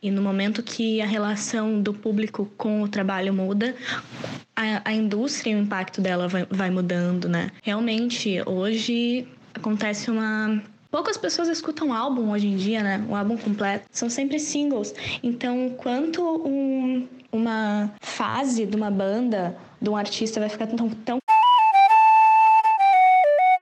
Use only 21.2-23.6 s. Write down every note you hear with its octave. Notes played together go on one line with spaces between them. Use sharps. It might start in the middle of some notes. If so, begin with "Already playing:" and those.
A5
B5
A5
G5
A5
A5
G5
F#5
D5
F#5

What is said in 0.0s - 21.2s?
E no momento que a relação do público com o trabalho muda, a, a indústria e o impacto dela vai, vai mudando, né? Realmente, hoje acontece uma Poucas pessoas escutam álbum hoje em dia, né? Um álbum completo. São sempre singles. Então, quanto um, uma fase de uma banda, de um artista vai ficar tão, tão